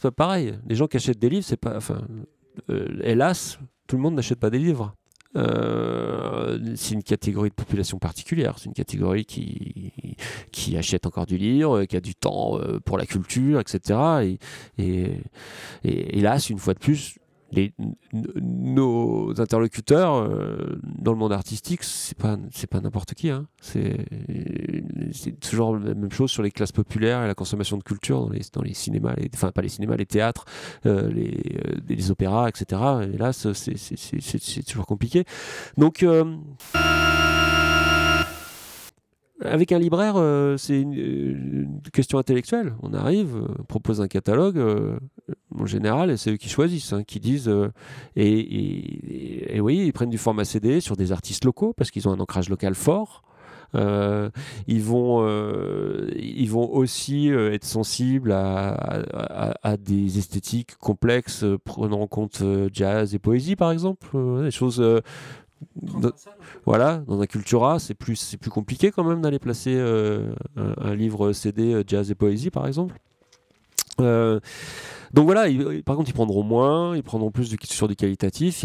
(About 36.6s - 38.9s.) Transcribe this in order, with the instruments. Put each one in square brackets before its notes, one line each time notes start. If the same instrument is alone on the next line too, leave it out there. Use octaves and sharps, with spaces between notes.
[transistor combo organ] D#2 E4 F4 F6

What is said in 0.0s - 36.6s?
pas pareil. Les gens qui achètent des livres, c'est pas. Enfin, hélas, tout le monde n'achète pas des livres. Euh, c'est une catégorie de population particulière. C'est une catégorie qui, qui achète encore du livre, qui a du temps euh, pour la culture, etc. Et, et, et hélas, une fois de plus, les, nos interlocuteurs euh, dans le monde artistique, c'est pas c'est pas n'importe qui. Hein. C'est toujours la même chose sur les classes populaires et la consommation de culture dans les dans les cinémas, enfin pas les cinémas, les théâtres, euh, les, euh, les, opéras, etc. Et là, c'est toujours compliqué. Donc